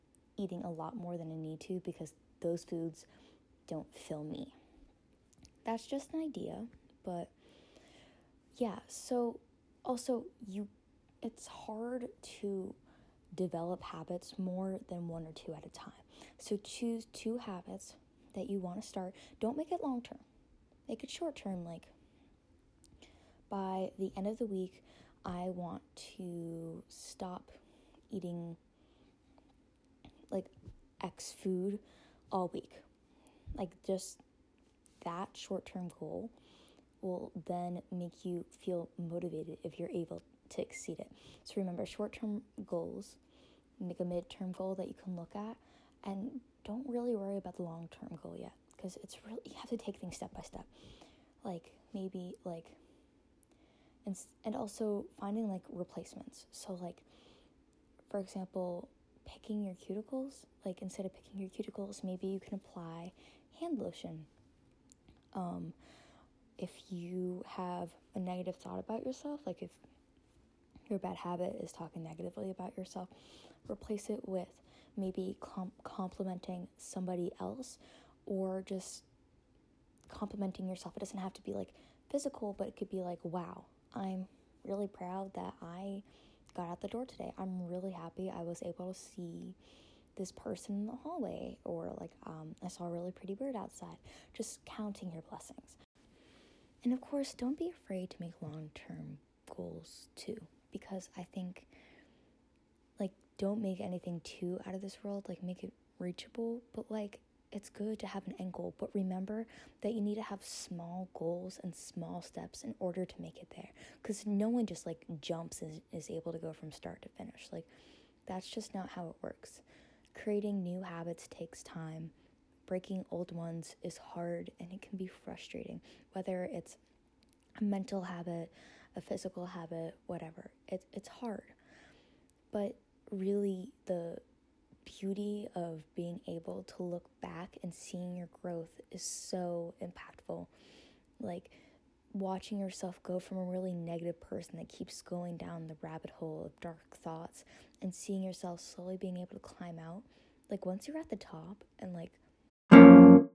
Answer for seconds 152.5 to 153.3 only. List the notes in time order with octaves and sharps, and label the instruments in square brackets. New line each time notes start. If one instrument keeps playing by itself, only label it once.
[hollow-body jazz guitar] F#2 F3 A#3 C#4